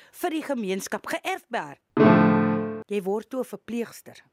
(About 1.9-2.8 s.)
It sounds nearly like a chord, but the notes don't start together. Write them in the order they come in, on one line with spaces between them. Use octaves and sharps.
D3 A3 A2 F3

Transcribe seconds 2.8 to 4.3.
Jy word toe 'n verpleegster.